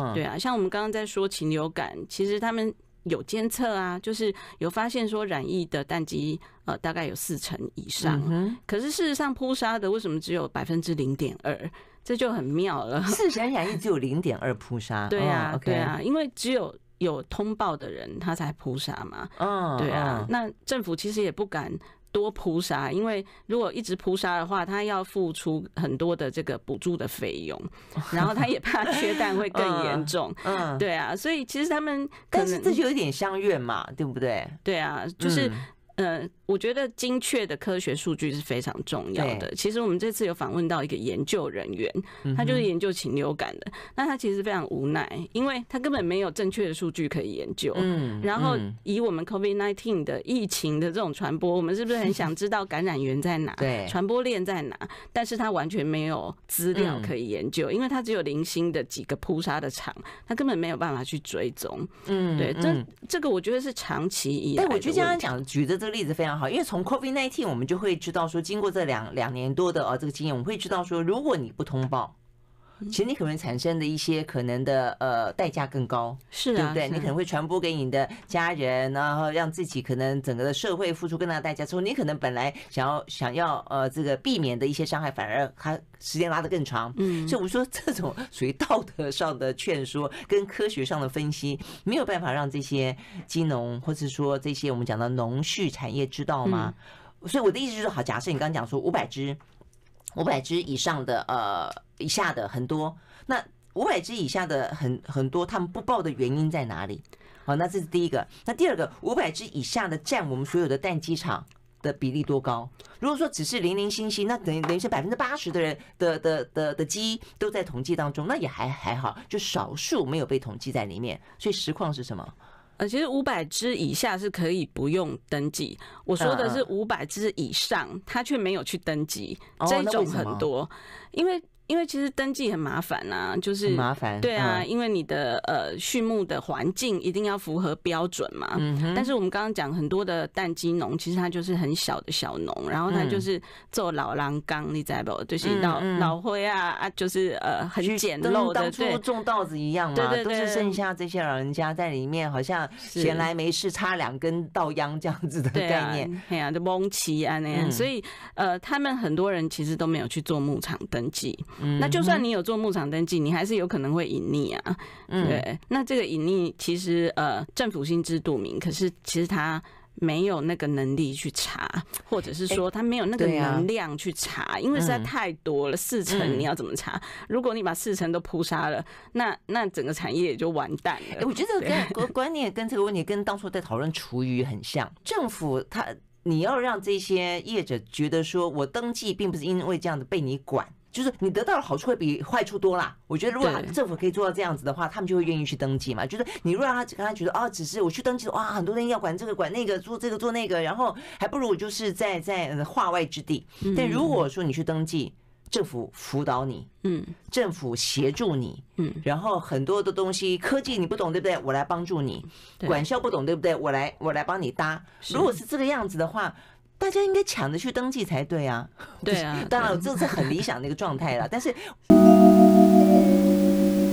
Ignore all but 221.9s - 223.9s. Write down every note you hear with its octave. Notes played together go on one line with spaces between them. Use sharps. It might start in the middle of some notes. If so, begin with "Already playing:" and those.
Already playing: G3 A#3 D#4 F#4 E5
F5
E5
D5
G3 B3 D4 F4 C#5